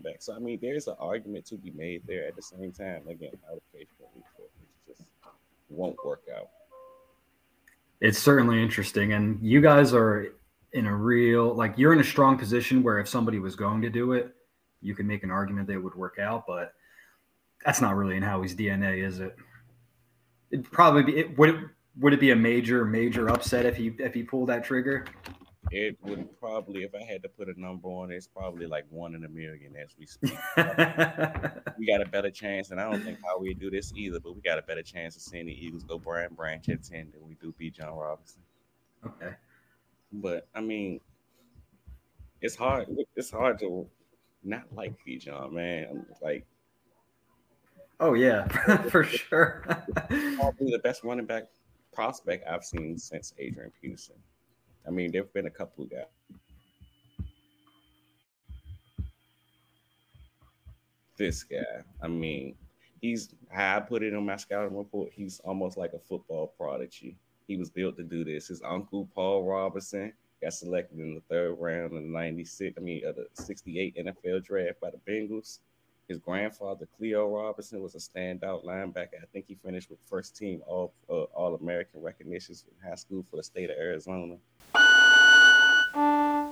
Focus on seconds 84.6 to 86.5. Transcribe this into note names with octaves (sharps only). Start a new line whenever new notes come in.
F#6
D4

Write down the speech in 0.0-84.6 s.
back. So I mean there's an argument to be made there at the same time. Again, allocation just won't work out. It's certainly interesting, and you guys are in a real like you're in a strong position where if somebody was going to do it, you can make an argument that it would work out, but that's not really in Howie's DNA, is it? It'd probably be. It, would it would it be a major major upset if he if he pulled that trigger? It would probably, if I had to put a number on it, it's probably like one in a million as we speak. we got a better chance, and I don't think Howie do this either, but we got a better chance of seeing the Eagles go Brian Branch at 10 than we do Bijan Robinson. okay. But I mean, it's hard. It's hard to not like John, man. I'm like Oh yeah, for sure. probably the best running back prospect I've seen since Adrian Peterson. I mean, there've been a couple of guys. This guy, I mean, he's how I put it on my scouting report. He's almost like a football prodigy. He was built to do this. His uncle Paul Robinson got selected in the third round in '96. I mean, uh, the '68 NFL draft by the Bengals. His grandfather Cleo Robinson was a standout linebacker. I think he finished with first team All uh, All American recognitions in high school for the state of Arizona.